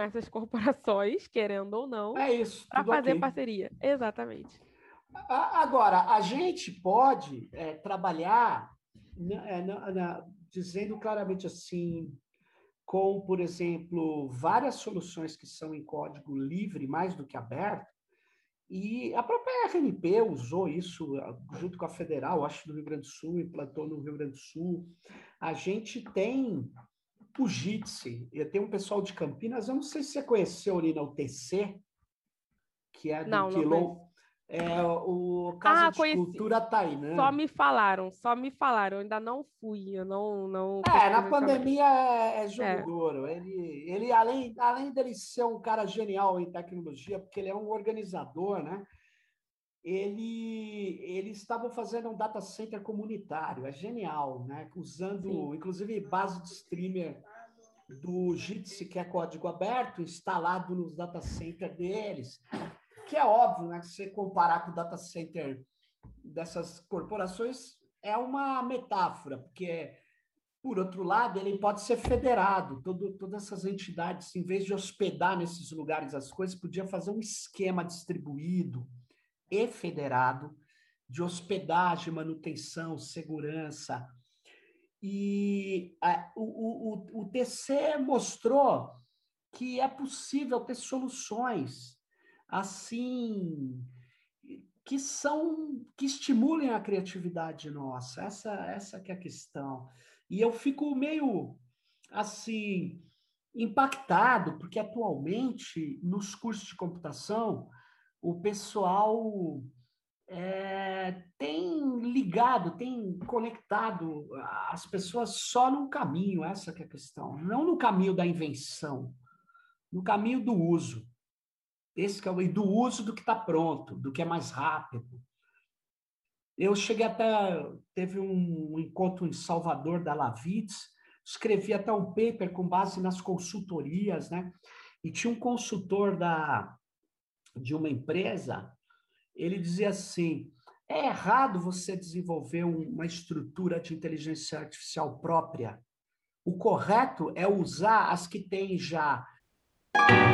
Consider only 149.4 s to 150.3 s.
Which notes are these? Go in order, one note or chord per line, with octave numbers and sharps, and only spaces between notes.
G#5 D6
G2 B2 F#3 G4